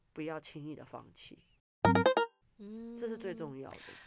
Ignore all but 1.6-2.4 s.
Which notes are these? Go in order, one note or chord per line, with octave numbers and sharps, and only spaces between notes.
G#2 F#3 C4 A#4
A#4
C5
A#4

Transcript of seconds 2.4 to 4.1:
嗯，这是最重要的。